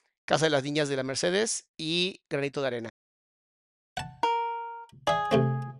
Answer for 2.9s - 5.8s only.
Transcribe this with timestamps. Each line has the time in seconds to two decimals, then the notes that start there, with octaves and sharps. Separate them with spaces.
3.97 F#5 A5
4.23 A#4
5.07 G#4 D5 E5
5.31 C3 A3 C4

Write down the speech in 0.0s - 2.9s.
Casa de las Niñas de la Mercedes y Granito de Arena.